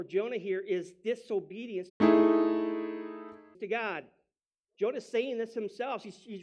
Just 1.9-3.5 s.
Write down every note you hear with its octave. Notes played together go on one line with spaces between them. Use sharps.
A3 D#4 E4 G#4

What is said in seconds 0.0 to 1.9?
Jonah here is disobedience